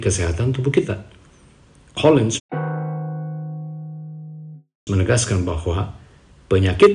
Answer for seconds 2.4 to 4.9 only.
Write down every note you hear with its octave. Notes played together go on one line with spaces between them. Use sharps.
D#3 C4 F#4 B4 C5 F#5